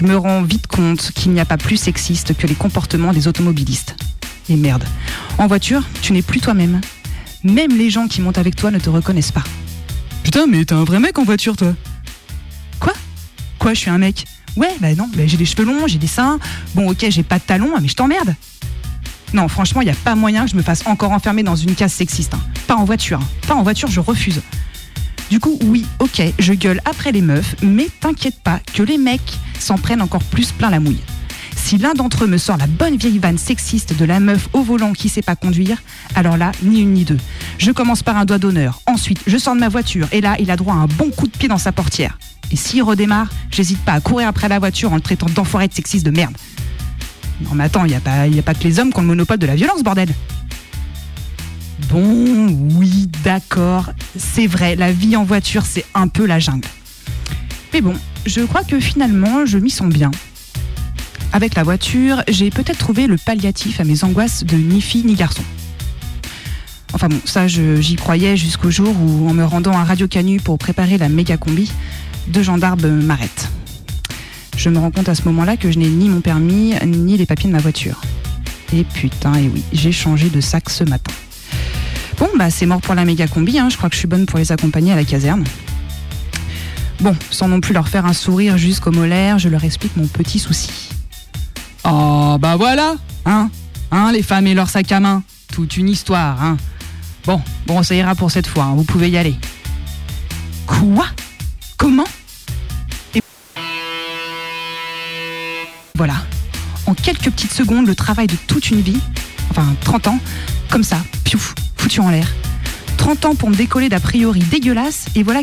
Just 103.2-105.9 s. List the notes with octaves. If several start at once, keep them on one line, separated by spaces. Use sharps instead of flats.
E3 E4